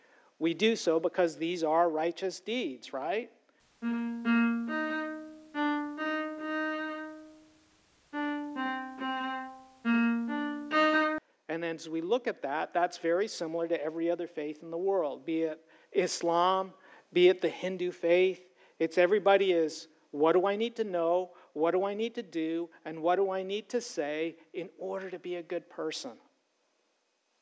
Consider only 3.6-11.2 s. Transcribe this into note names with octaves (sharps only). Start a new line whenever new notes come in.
A#3
A#3
D#4
D4
D#4
D#4
D4
C4
C4
A#3
D4
D#4